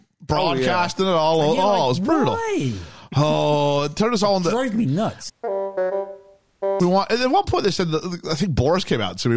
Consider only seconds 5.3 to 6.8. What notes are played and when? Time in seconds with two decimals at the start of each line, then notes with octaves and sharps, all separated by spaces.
5.43 A#3
5.48 G3
5.77 F#3
5.92 G3
6.62 G3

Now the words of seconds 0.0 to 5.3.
broadcasting it all. And Oh, you're it was brutal. Why? Oh, it turned us all into. drove me nuts.